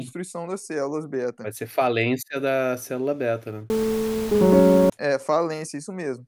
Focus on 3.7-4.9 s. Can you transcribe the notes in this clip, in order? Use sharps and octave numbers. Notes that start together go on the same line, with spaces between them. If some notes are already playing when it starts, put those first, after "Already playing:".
Already playing: A3
G#3
F#3
C#4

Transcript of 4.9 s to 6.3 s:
É, falência, isso mesmo.